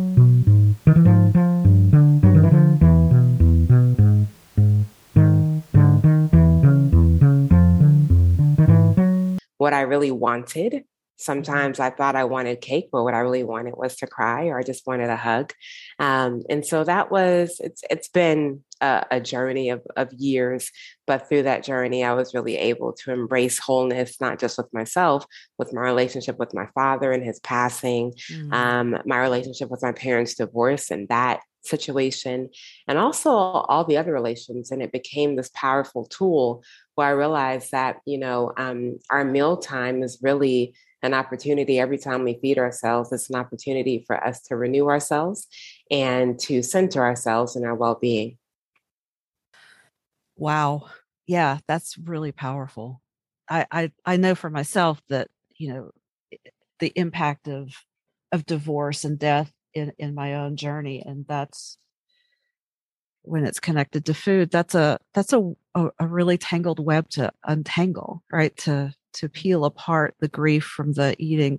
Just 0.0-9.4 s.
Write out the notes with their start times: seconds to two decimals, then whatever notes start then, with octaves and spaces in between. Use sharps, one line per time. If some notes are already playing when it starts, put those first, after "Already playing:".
Already playing: F#3
0.17 B2
0.47 G#2
0.87 D#3
0.96 E3
1.05 G#2 F3
1.35 F3
1.65 G2
1.93 D3
2.23 G2 F#3
2.35 D#3
2.43 E3
2.51 D3 F3
2.81 E2 E3
3.11 B2
3.40 E2
3.69 B2
3.98 G#2
4.57 G#2
5.16 G#2 D#3
5.74 G#2 D3
6.04 D#3
6.33 E2 E3
6.63 C#3
6.92 E2
7.21 C#3
7.51 F2 F3
7.80 D3
8.10 F2
8.39 D3
8.58 D#3
8.68 G#2 E3
8.97 F#3